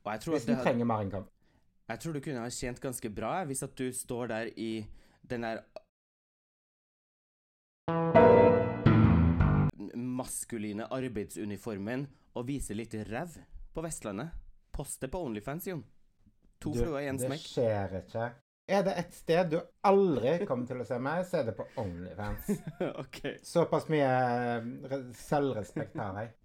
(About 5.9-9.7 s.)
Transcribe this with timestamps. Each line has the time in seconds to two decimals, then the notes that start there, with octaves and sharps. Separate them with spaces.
7.88 E3
8.15 A#1 G2 A#3 B4 E5
8.86 A2 D#3 F3
9.04 E2
9.40 G1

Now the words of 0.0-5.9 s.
Hvis du det, trenger mer innkom. jeg tror du kunne ha tjent ganske bra hvis at du står der i den der